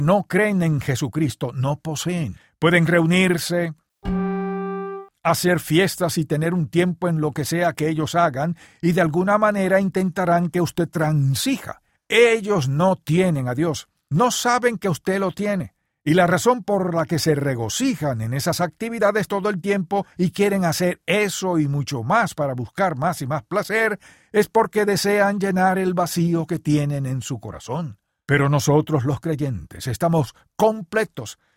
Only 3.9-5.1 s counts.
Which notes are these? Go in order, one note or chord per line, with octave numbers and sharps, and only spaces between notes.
F#3 D#4 G4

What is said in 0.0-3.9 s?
no creen en Jesucristo no poseen. Pueden reunirse,